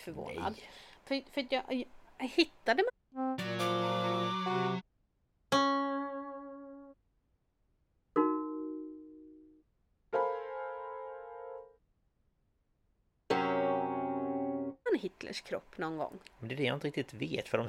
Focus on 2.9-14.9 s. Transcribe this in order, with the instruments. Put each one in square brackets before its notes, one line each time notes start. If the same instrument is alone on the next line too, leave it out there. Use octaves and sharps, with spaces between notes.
[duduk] C4
[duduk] A#2 [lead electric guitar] F#3 [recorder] D5
[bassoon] F3 [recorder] D6
[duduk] C3 [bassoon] F#4
[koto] C#4
[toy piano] D#4 F#4 A#4
[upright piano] A4 A#4 C5 F5 G#5 B5
[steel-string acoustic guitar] F#2 C3 F#3 C#4 G4 A#4